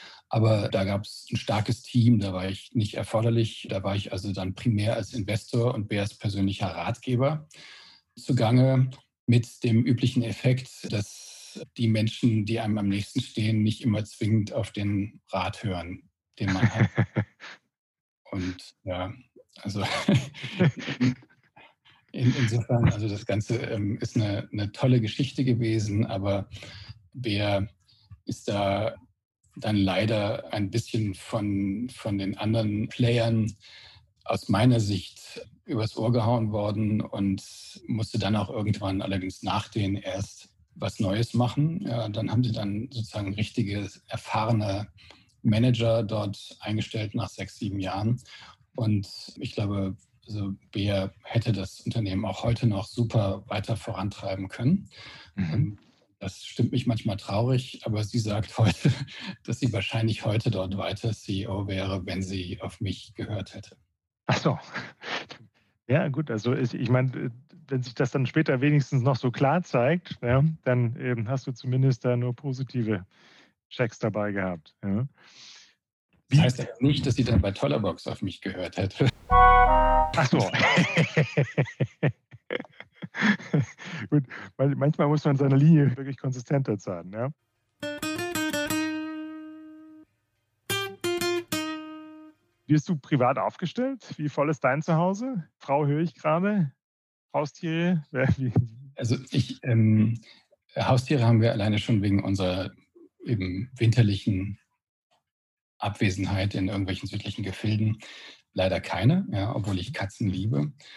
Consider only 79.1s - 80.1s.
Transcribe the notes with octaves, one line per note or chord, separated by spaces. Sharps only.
D1 B4 F#5 C#6
C4 D#5 G5 A#5